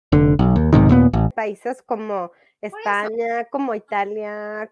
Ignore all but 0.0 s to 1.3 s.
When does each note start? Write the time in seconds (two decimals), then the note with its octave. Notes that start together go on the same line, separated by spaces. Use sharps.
0.12 F1 D3
0.39 B1
0.56 D#2
0.73 B1 G#2 C3 D#3
0.89 D#2 A#2 B3
1.13 A1